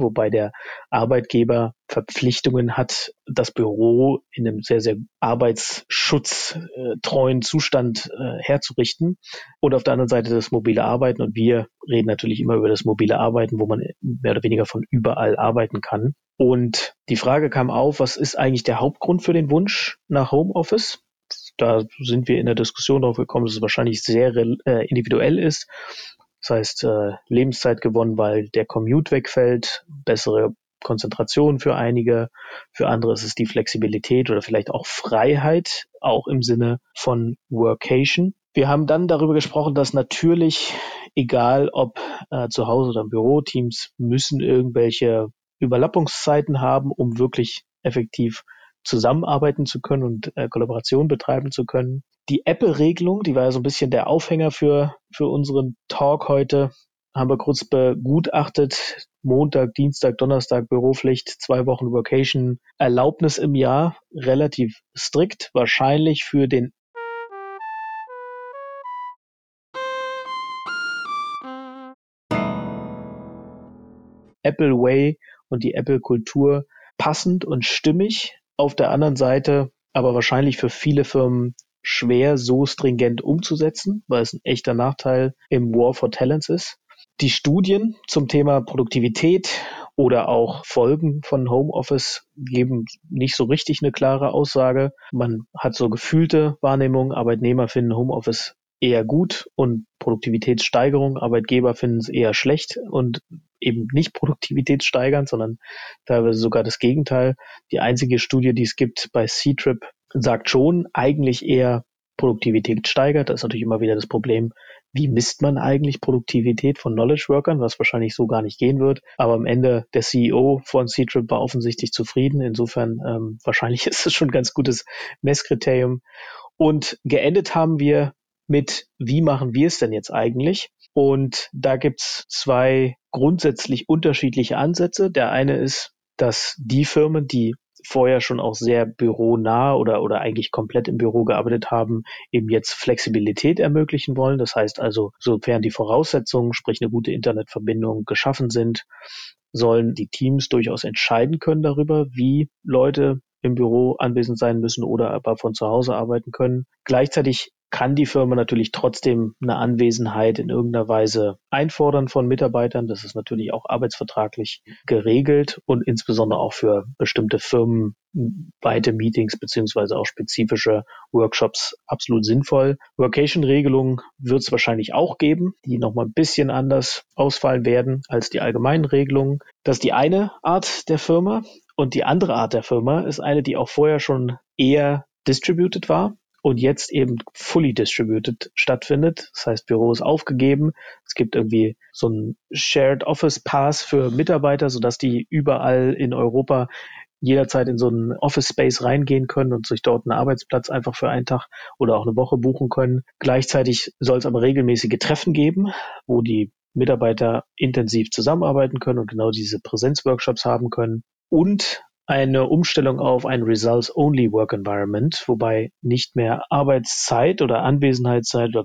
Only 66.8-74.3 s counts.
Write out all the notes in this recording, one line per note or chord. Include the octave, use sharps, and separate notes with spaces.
A#4
G4
A5
B4
C#5
B5
C5
C6
F6
D6
C4
E1 D2 E3 G3 A3 B3 D#4 C7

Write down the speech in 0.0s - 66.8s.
wobei der Arbeitgeber Verpflichtungen hat, das Büro in einem sehr, sehr arbeitsschutztreuen Zustand äh, herzurichten. Und auf der anderen Seite das mobile Arbeiten. Und wir reden natürlich immer über das mobile Arbeiten, wo man mehr oder weniger von überall arbeiten kann. Und die Frage kam auf, was ist eigentlich der Hauptgrund für den Wunsch nach Homeoffice? Da sind wir in der Diskussion darauf gekommen, dass es wahrscheinlich sehr äh, individuell ist. Das heißt, äh, Lebenszeit gewonnen, weil der Commute wegfällt, bessere Konzentration für einige, für andere ist es die Flexibilität oder vielleicht auch Freiheit, auch im Sinne von Workation. Wir haben dann darüber gesprochen, dass natürlich, egal ob äh, zu Hause oder im Büro, Teams müssen irgendwelche Überlappungszeiten haben, um wirklich effektiv zusammenarbeiten zu können und äh, Kollaboration betreiben zu können. Die Apple-Regelung, die war ja so ein bisschen der Aufhänger für, für unseren Talk heute, haben wir kurz begutachtet. Montag, Dienstag, Donnerstag Büropflicht, zwei Wochen Vacation, Erlaubnis im Jahr, relativ strikt, wahrscheinlich für den